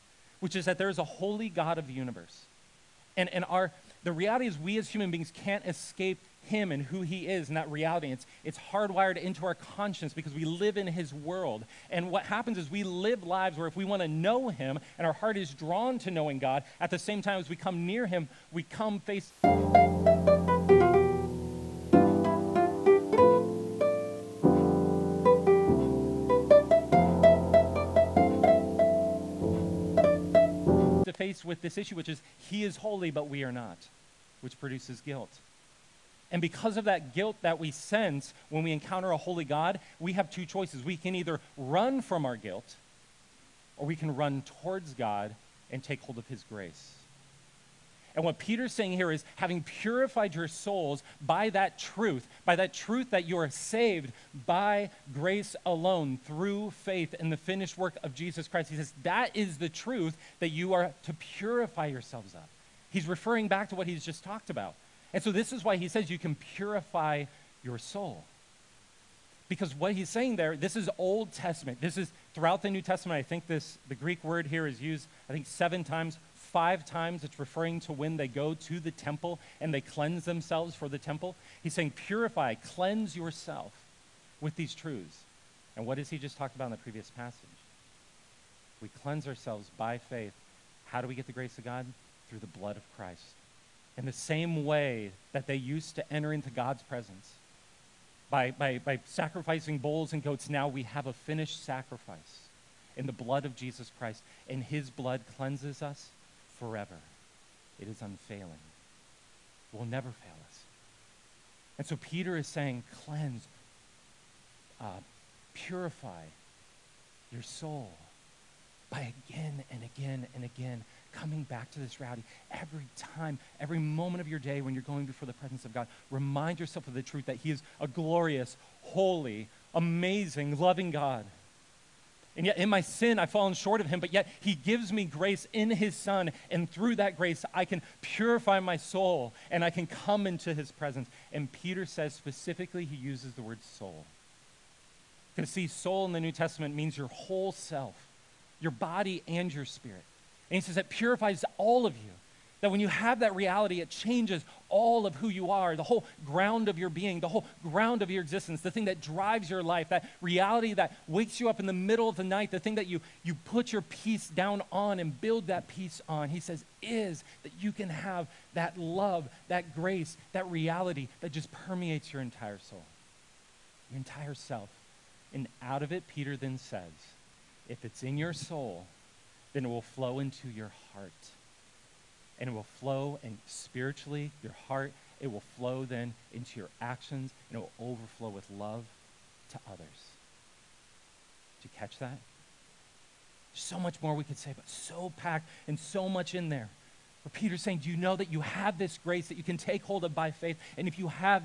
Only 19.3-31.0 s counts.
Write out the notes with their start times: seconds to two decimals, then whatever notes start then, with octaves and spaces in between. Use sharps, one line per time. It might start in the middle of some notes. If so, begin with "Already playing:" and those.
19.43 F1 F2 D3 G3 F5
19.75 F5
20.06 E5
20.27 D5
20.48 B4
20.69 E2 B2 B3 G4
20.80 F4
20.93 G4
21.93 G2 E3 G3 B3 D4 F4
22.24 E4
22.55 F4
22.86 G4
23.13 A4
23.18 A2 F3 A3 C4 F4 B4
23.81 D5
24.43 F2 D3 G3 B3 F4
25.25 B4
25.47 G4
25.67 D2 C3 G3 C4 E4
26.29 B4
26.51 D5
26.71 E5
26.92 F1 F2 E3 B3 E4 F5
27.23 E5
27.54 E5
27.76 D5
27.96 E5
28.16 G2 E3 A3 C4 F5
28.43 F5
28.48 E5
28.79 E5
29.41 G1 F2 E3 A3
29.97 E5
30.04 D5
30.35 E5
30.66 F1 E2 B2 G3 D4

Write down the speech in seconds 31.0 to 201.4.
to face with this issue, which is he is holy, but we are not, which produces guilt. And because of that guilt that we sense when we encounter a holy God, we have two choices. We can either run from our guilt or we can run towards God and take hold of his grace. And what Peter's saying here is having purified your souls by that truth, by that truth that you are saved by grace alone through faith in the finished work of Jesus Christ. He says that is the truth that you are to purify yourselves of. He's referring back to what he's just talked about. And so this is why he says you can purify your soul. Because what he's saying there, this is Old Testament. This is throughout the New Testament. I think this the Greek word here is used, I think, seven times five times it's referring to when they go to the temple and they cleanse themselves for the temple. He's saying, purify, cleanse yourself with these truths. And what does he just talk about in the previous passage? We cleanse ourselves by faith. How do we get the grace of God? Through the blood of Christ. In the same way that they used to enter into God's presence, by, by, by sacrificing bulls and goats, now we have a finished sacrifice in the blood of Jesus Christ. And his blood cleanses us forever. It is unfailing. It will never fail us. And so Peter is saying, cleanse, uh, purify your soul by again and again and again coming back to this reality every time, every moment of your day when you're going before the presence of God. Remind yourself of the truth that He is a glorious, holy, amazing, loving God and yet, in my sin, I've fallen short of him, but yet he gives me grace in his son. And through that grace, I can purify my soul and I can come into his presence. And Peter says specifically, he uses the word soul. Because, see, soul in the New Testament means your whole self, your body and your spirit. And he says it purifies all of you. That when you have that reality, it changes all of who you are, the whole ground of your being, the whole ground of your existence, the thing that drives your life, that reality that wakes you up in the middle of the night, the thing that you, you put your peace down on and build that peace on. He says, is that you can have that love, that grace, that reality that just permeates your entire soul, your entire self. And out of it, Peter then says, if it's in your soul, then it will flow into your heart and it will flow and spiritually, your heart, it will flow then into your actions and it will overflow with love to others. Did you catch that? So much more we could say, but so packed and so much in there. Where Peter's saying, Do you know that you have this grace that you can take hold of by faith? And if you have